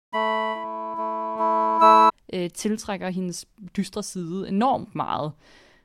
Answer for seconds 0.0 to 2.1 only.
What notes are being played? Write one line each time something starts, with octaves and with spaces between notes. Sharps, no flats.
A3 B5
E4
A3
E4
A3 E6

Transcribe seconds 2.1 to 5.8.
øh, tiltrækker hendes dystre side enormt meget.